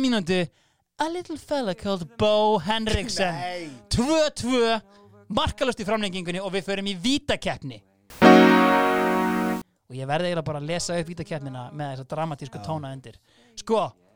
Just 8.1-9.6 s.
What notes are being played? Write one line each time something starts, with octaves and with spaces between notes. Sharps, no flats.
F#3 A#3 C#4 D#4 F#4